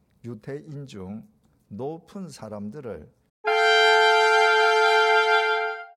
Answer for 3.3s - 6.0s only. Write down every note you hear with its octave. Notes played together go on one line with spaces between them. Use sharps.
A4 F5 G5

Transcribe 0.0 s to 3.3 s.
유태인 중 높은 사람들을